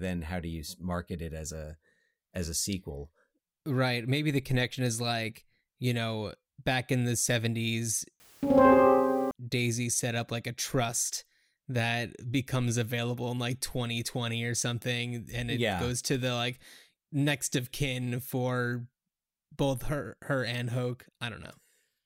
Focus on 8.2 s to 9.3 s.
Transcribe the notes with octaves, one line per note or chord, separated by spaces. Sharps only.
C#4
C4
C5
G#4
G4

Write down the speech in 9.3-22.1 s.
Daisy set up like a trust that becomes available in like 2020 or something. And it Yeah. goes to the like next of kin for both her her and Hoke. I don't know.